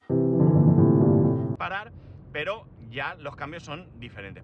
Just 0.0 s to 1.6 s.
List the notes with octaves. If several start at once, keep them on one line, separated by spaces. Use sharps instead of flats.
C3 E3
E3
D3
C3 E3
A#2 D3
D3
A2 C3
G2 A#2
A2 C3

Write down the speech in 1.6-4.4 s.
parar, pero ya los cambios son diferentes.